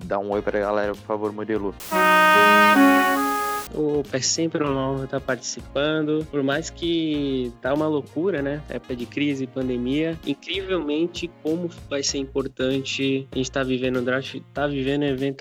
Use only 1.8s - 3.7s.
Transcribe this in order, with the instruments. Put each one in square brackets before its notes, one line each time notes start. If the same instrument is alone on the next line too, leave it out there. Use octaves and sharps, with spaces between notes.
[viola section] F#3 [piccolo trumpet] D#4
[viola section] G#3
[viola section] C#4 [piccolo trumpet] F#4
[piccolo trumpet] G#4